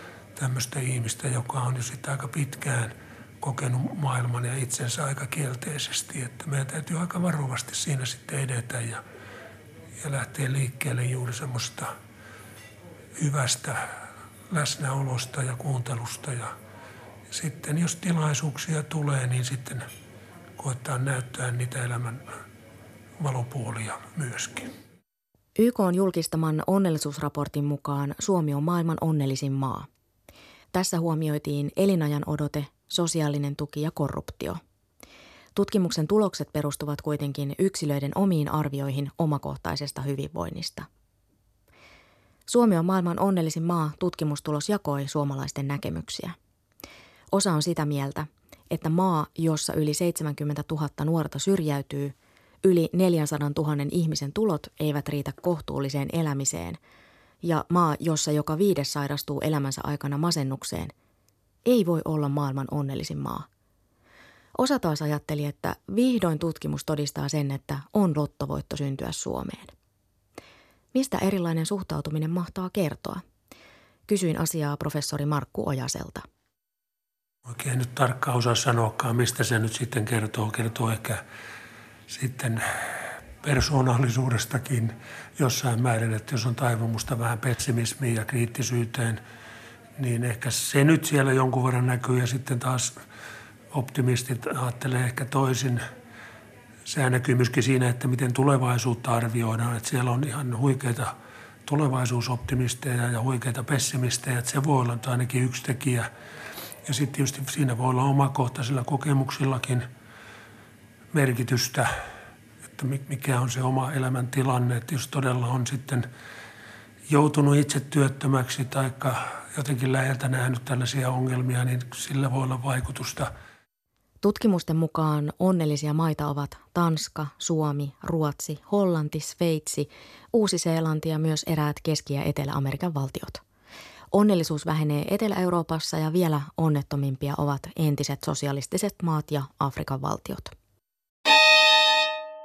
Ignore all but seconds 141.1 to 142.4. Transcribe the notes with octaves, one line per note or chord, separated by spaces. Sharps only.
D#5 A5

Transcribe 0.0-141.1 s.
tämmöistä ihmistä, joka on jo sitten aika pitkään kokenut maailman ja itsensä aika kielteisesti. Että meidän täytyy aika varovasti siinä sitten edetä ja, ja lähteä liikkeelle juuri semmoista hyvästä läsnäolosta ja kuuntelusta. Ja sitten jos tilaisuuksia tulee, niin sitten koettaa näyttää niitä elämän valopuolia myöskin. YK on julkistaman onnellisuusraportin mukaan Suomi on maailman onnellisin maa. Tässä huomioitiin elinajan odote, sosiaalinen tuki ja korruptio. Tutkimuksen tulokset perustuvat kuitenkin yksilöiden omiin arvioihin omakohtaisesta hyvinvoinnista. Suomi on maailman onnellisin maa tutkimustulos jakoi suomalaisten näkemyksiä. Osa on sitä mieltä, että maa, jossa yli 70 000 nuorta syrjäytyy, yli 400 000 ihmisen tulot eivät riitä kohtuulliseen elämiseen ja maa, jossa joka viides sairastuu elämänsä aikana masennukseen, ei voi olla maailman onnellisin maa. Osa taas ajatteli, että vihdoin tutkimus todistaa sen, että on lottovoitto syntyä Suomeen. Mistä erilainen suhtautuminen mahtaa kertoa? Kysyin asiaa professori Markku Ojaselta. Oikein nyt tarkkaan osaa sanoakaan, mistä se nyt sitten kertoo. Kertoo ehkä sitten persoonallisuudestakin jossain määrin, että jos on taipumusta vähän pessimismiin ja kriittisyyteen, niin ehkä se nyt siellä jonkun verran näkyy ja sitten taas optimistit ajattelee ehkä toisin. Sehän näkyy myöskin siinä, että miten tulevaisuutta arvioidaan, että siellä on ihan huikeita tulevaisuusoptimisteja ja huikeita pessimistejä, että se voi olla ainakin yksi tekijä. Ja sitten tietysti siinä voi olla omakohtaisilla kokemuksillakin merkitystä, että mikä on se oma elämäntilanne, että jos todella on sitten joutunut itse työttömäksi tai jotenkin läheltä nähnyt tällaisia ongelmia, niin sillä voi olla vaikutusta. Tutkimusten mukaan onnellisia maita ovat Tanska, Suomi, Ruotsi, Hollanti, Sveitsi, Uusi-Seelanti ja myös eräät Keski- ja Etelä-Amerikan valtiot. Onnellisuus vähenee Etelä-Euroopassa ja vielä onnettomimpia ovat entiset sosialistiset maat ja Afrikan valtiot.